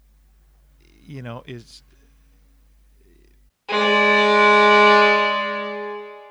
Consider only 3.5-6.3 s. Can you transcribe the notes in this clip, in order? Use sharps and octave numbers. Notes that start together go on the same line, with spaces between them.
G#3 D5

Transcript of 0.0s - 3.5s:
you know, is